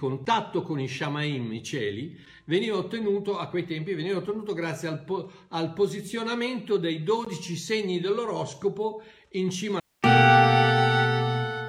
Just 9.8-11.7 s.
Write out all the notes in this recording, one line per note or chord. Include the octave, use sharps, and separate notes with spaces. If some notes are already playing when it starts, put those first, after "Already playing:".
B2 A3 A#3 G4 A4 F#5